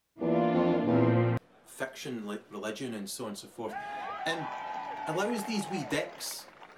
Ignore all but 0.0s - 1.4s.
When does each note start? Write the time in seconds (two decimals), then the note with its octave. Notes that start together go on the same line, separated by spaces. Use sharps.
0.20 E2 E3 A#3 D4 F4
0.54 F2
0.87 E2 A#2 F3 C4